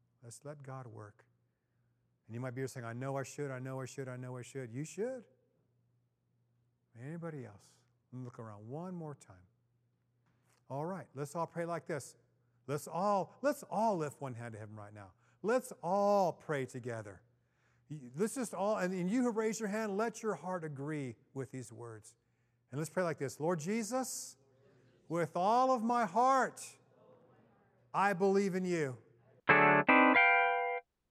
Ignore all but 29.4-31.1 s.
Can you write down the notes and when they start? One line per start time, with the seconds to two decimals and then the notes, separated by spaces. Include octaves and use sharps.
29.49 D3 F#3 A3 D4 G#4 A4
29.89 C4 D4 D#4 B4
30.15 B4 F5 G5